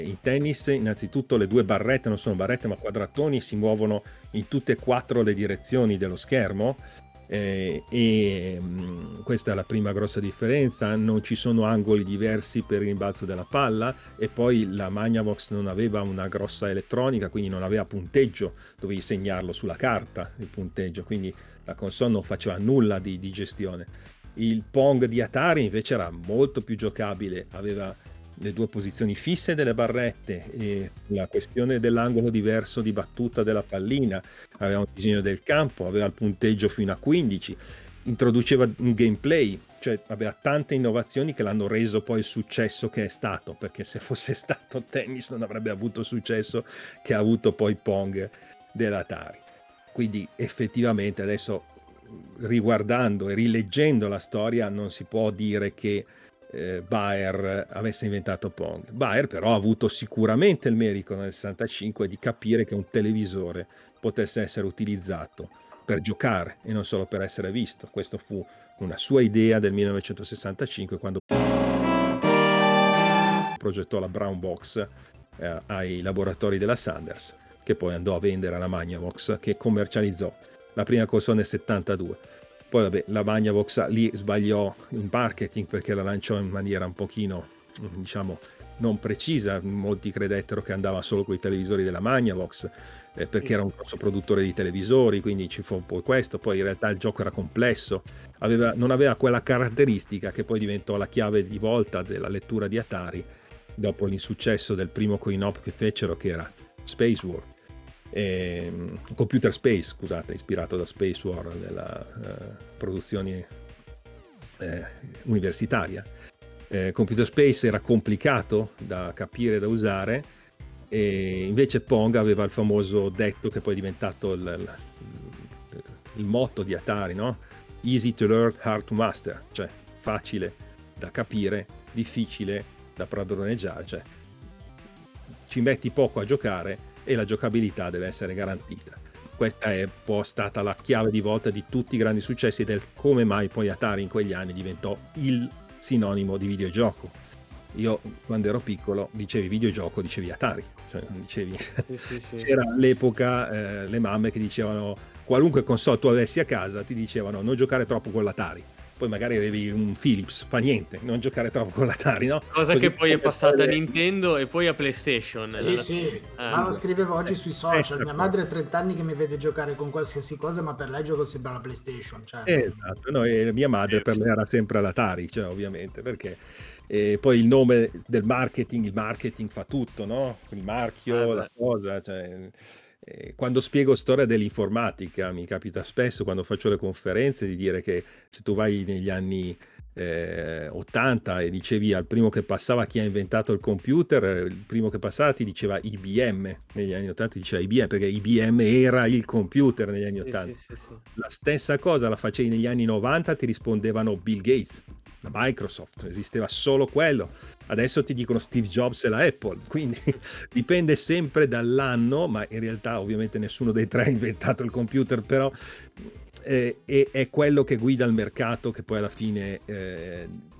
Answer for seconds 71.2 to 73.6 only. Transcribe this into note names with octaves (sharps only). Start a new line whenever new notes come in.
B1 F#3 G#3 C4 C#4
E4
D#3 G3 A#3 G4 A#4 D5
G5 A5
E3 G3